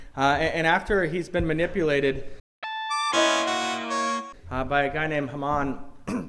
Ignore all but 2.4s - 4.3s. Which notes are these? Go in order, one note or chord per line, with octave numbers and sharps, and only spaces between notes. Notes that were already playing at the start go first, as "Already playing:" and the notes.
A5
D6
A#3 B3 C#4 E4 D#5 E5 C6
F#4
C#5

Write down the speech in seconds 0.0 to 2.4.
Uh, and, and, after he's been manipulated